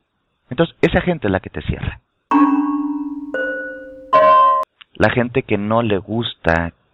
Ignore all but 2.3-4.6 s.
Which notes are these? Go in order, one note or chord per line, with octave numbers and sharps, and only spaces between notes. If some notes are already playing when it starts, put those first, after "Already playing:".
C#4 D4 A#5 B5 C#6
C5
C#5 D#5 F5 C6